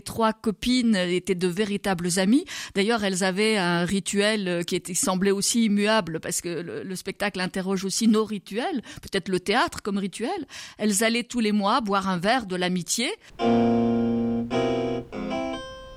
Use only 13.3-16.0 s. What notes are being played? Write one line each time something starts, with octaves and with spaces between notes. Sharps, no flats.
A#2 E3 F3 A#3 C4 F4
B2 F3 C4 E4 G#4 A#4
F2 G#2
C4 E4
C5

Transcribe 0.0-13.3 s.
trois copines étaient de véritables amies. D'ailleurs, elles avaient un rituel qui était semblait aussi immuable parce que le, spectacle interroge aussi nos rituels, peut-être le théâtre comme rituel. Elles allaient tous les mois boire un verre de l'amitié.